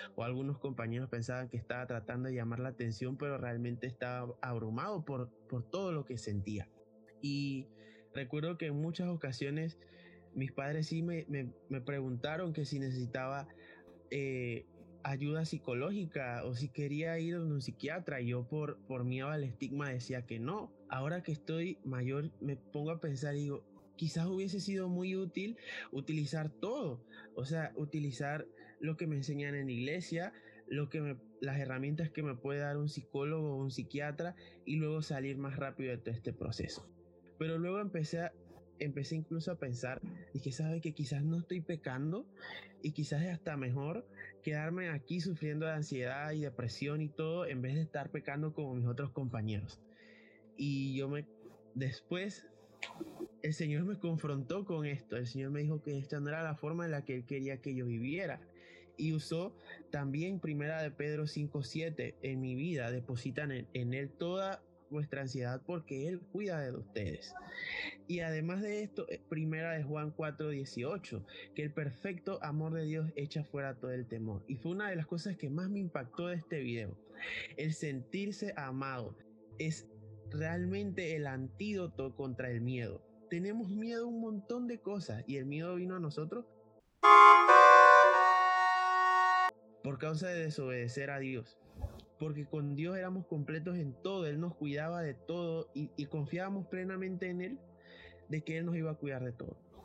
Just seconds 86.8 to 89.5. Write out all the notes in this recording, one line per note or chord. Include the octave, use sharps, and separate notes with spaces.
F4 G#4 F5 C#6
F#4 B4 C5 D5
F#4 A#5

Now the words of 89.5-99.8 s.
por causa de desobedecer a Dios porque con Dios éramos completos en todo, Él nos cuidaba de todo y, confiábamos plenamente en Él de que Él nos iba a cuidar de todo.